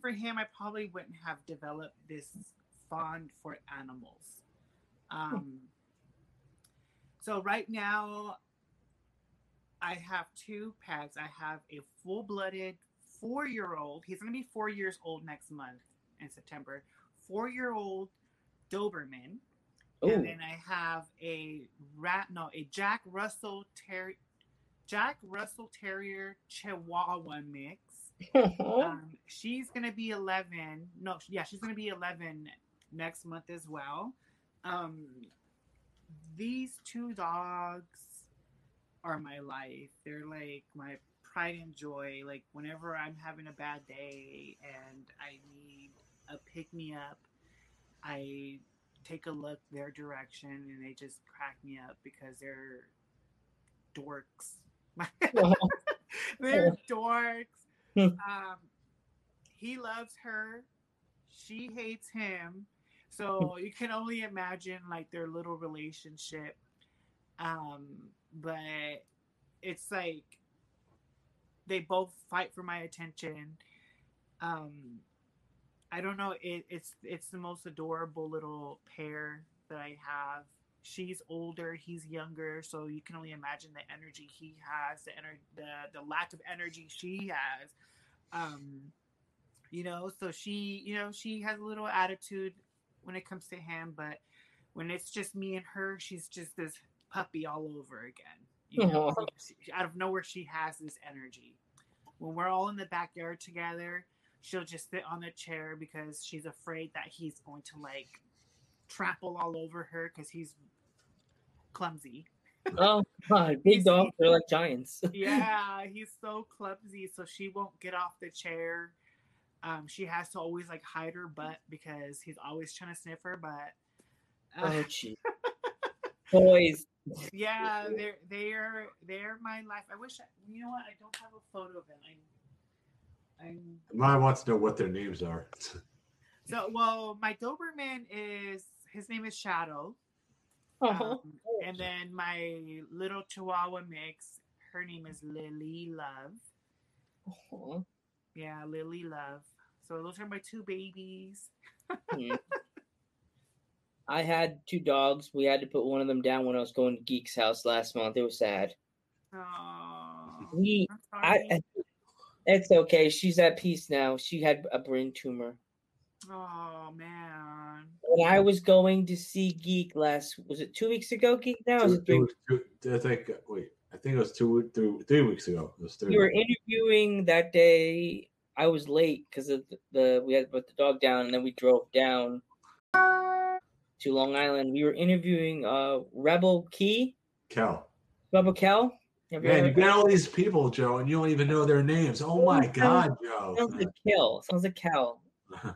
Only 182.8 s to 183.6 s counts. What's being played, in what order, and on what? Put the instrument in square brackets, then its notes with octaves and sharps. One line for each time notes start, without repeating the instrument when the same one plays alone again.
[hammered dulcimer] F#4